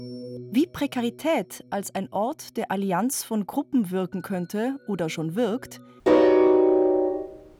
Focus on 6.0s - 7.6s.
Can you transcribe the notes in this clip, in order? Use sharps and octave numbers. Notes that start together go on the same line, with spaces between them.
D#4 F#4 G4 B4 C#5 D5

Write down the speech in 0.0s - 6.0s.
wie Prekarität als ein Ort der Allianz von Gruppen wirken könnte oder schon wirkt,